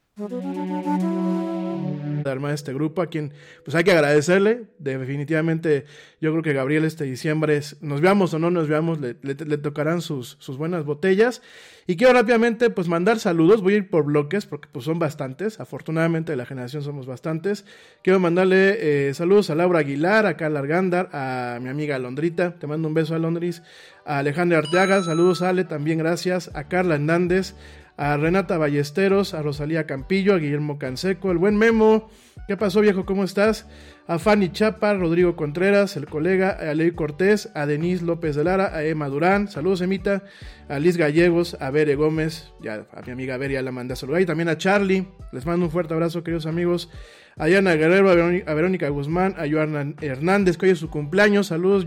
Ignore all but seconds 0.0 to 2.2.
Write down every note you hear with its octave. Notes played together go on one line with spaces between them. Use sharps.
F#3 G#3
B3
C#4
D4
D4
D4
E4
D3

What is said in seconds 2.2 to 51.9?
de armar este grupo, a quien pues hay que agradecerle, definitivamente yo creo que Gabriel este diciembre, nos veamos o no nos veamos, le, tocarán sus, sus buenas botellas. Y quiero rápidamente pues mandar saludos, voy a ir por bloques porque pues son bastantes, afortunadamente de la generación somos bastantes. Quiero mandarle eh, saludos a Laura Aguilar, a Carla Argándar, a mi amiga Londrita, te mando un beso a Londris, a Alejandra Arteaga, saludos Ale, también gracias, a Carla Hernández, a Renata Ballesteros, a Rosalía Campillo, a Guillermo Canseco, el buen Memo, ¿qué pasó viejo? ¿Cómo estás? A Fanny Chapa, Rodrigo Contreras, el colega, a Ley Cortés, a Denise López de Lara, a Emma Durán, saludos Emita, a Liz Gallegos, a Bere Gómez, ya a mi amiga Bere ya la mandé a saludar, y también a Charlie, les mando un fuerte abrazo queridos amigos, a Diana Guerrero, a Verónica, Guzmán, a Joana Hernández, que hoy es su cumpleaños, saludos